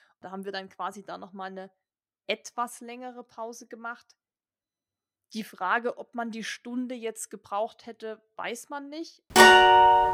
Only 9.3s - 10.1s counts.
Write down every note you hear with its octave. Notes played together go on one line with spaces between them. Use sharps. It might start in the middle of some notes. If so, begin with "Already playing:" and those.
F#4 A#4 D5 A#5